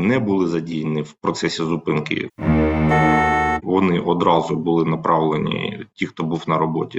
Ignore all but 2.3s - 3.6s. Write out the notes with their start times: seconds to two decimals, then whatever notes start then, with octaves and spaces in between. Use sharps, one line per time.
2.41 D#2
2.90 F#4 A4